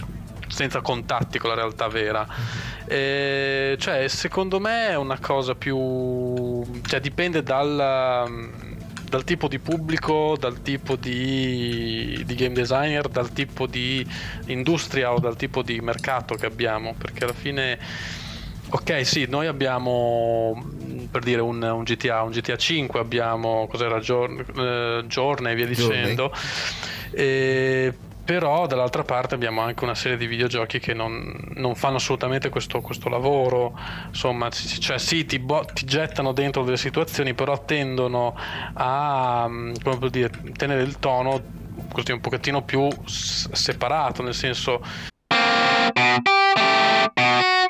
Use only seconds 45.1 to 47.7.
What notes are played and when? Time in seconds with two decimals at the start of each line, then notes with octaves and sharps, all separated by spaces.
45.32 A#3 C4
45.97 B2
46.27 G4
46.57 A3 G4
47.18 B2
47.40 F#4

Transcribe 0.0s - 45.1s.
senza contatti con la realtà vera. Eh, cioè, secondo me è una cosa più. cioè, dipende dal, dal tipo di pubblico, dal tipo di, di game designer, dal tipo di industria o dal tipo di mercato che abbiamo. Perché alla fine. Ok, sì, noi abbiamo per dire un, un GTA, un GTA 5, abbiamo cos'era Journey, eh, e via dicendo. E però dall'altra parte abbiamo anche una serie di videogiochi che non, non fanno assolutamente questo, questo lavoro. Insomma cioè sì ti, bo- ti gettano dentro delle situazioni però tendono a mm, dire, tenere il tono così un pochettino più s- separato nel senso